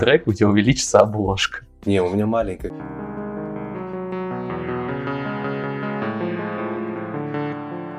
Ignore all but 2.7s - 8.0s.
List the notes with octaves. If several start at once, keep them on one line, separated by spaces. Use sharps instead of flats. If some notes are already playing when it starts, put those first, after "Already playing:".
Already playing: D#3 C#4
C2
G#3
G#3
D#3
C2
F#3
F#3
F#3
B2
E2
B2
C#3
C#3
G#3
C#3
C#3
G#3
A2
F3
G#3
A2
A2
A2
D3
D3
D3
F3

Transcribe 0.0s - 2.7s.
трек, у тебя увеличится обложка. Не, у меня маленькая